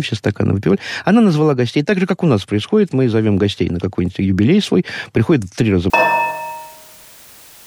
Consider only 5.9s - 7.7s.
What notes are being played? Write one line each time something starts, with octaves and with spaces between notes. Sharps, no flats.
D#5 A#5